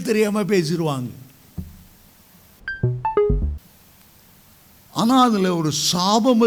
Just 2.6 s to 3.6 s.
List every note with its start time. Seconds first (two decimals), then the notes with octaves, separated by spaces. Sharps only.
2.68 G6
2.83 B2
3.05 A5
3.17 G#4
3.30 G1
3.42 D2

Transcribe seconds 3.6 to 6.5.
ஆனால் அதில் ஒரு சாபம்